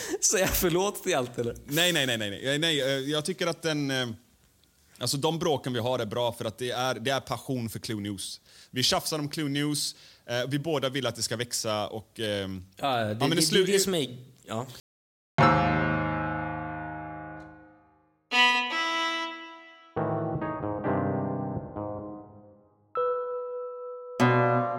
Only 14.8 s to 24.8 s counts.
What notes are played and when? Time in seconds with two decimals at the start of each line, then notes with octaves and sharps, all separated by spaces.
15.38 D#2 G#2 E6
18.32 B3 B5
18.70 E4
19.96 A2 D#3 E3 F#4 E5
20.42 D#4 G#4 C#5
20.63 G#2
20.84 G2 C3 D#3 G#3 D4 G4
21.76 G#2
22.95 B4 E6
24.20 B2 C5 D5 F5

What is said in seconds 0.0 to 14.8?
säga förlåt till allt eller? Nej, nej, nej, nej, nej. Jag tycker att den... Eh, alltså de bråken vi har är bra för att det är, det är passion för Clue News. Vi tjafsar om Clue News, eh, vi båda vill att det ska växa och... Eh, ja, det, ja, men det, det, det är det som är Ja.